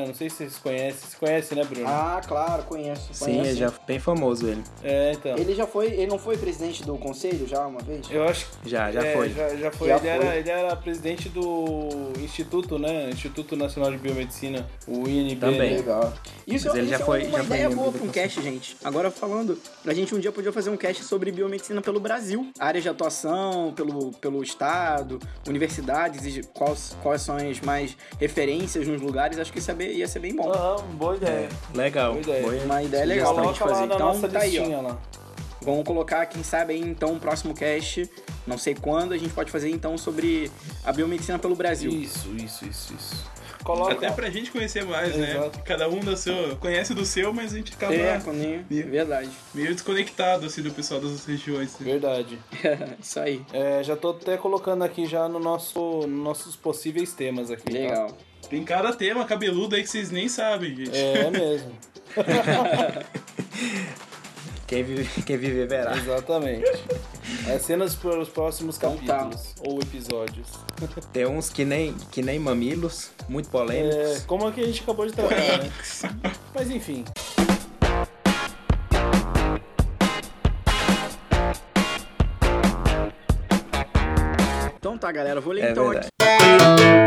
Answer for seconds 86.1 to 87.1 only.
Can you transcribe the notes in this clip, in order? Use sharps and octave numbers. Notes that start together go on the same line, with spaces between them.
A3
F#3
E3
A2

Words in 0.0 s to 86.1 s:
Não sei se vocês conhecem. Você conhece, né, Bruno? Ah, claro, conheço. Sim, conheço. é já bem famoso ele. É, então. Ele já foi. Ele não foi presidente do conselho já uma vez? Eu acho que. Já, já é, foi. Já, já foi. Já ele, foi. Era, ele era presidente do Instituto, né? Instituto Nacional de Biomedicina, o INB. Também. né? Legal. Isso, Mas ele isso já é foi- uma já foi ideia membro boa do para um cast, gente. Agora falando, a gente um dia podia fazer um cast sobre biomedicina pelo Brasil. Áreas de atuação, pelo, pelo estado, universidades e quais, quais são as mais referências nos lugares. Acho que isso ia, bem- ia ser bem bom. Aham, boa ideia. Legal. Boa ideia. Boa- Uma ideia legal pra gente fazer. Então tá aí, ó. lá. Vamos colocar, quem sabe aí então, o próximo cast, não sei quando, a gente pode fazer então sobre a biomedicina pelo Brasil. Isso, isso, isso, isso. Coloca. Até pra gente conhecer mais, né? Exato. Cada um do seu, conhece do seu, mas a gente acaba É, Coninho, verdade. meio desconectado, assim, do pessoal das regiões. né? Verdade. Isso aí. É, já tô até colocando aqui já no nosso, nos nossos possíveis temas aqui. tá? Legal. Tem cada tema cabeludo aí que vocês nem sabem, gente. É mesmo. Quem vive, quem vive verá. Exatamente. As cenas para os próximos Então tá. capítulos ou episódios. Tem uns que nem, que nem mamilos, muito polêmicos. É, como a que a gente acabou de tratar, né? Mas enfim. Então tá, galera, vou ler É então verdade.